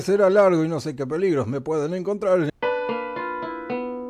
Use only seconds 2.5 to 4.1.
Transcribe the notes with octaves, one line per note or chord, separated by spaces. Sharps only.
D4 B4 B5
A#3
F4
E4
B3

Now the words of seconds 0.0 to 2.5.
será largo y no sé qué peligros me pueden encontrar en